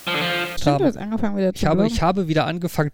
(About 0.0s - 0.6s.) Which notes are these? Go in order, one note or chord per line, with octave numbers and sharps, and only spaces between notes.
F3
D3
F3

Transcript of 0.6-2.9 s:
Stimmt, du haben. hast angefangen wieder zu Ich habe, bloggen. ich habe wieder angefangen